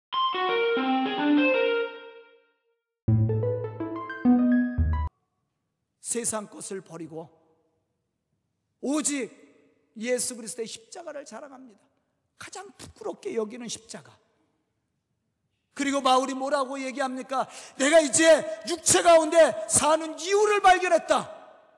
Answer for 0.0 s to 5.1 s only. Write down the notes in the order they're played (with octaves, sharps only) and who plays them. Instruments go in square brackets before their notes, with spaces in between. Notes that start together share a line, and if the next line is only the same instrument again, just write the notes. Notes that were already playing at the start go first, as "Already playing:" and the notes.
[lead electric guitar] C6
F#4
A#4
C4
G#4
D4
C5
A#4
[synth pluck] A2
A4
B4
A4
E4
C6
G6
B3
D#5
G#6
D#2
B5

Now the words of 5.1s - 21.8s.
세상 것을 버리고 오직 예수 그리스도의 십자가를 자랑합니다. 가장 부끄럽게 여기는 십자가. 그리고 바울이 뭐라고 얘기합니까? 내가 이제 육체 가운데 사는 이유를 발견했다.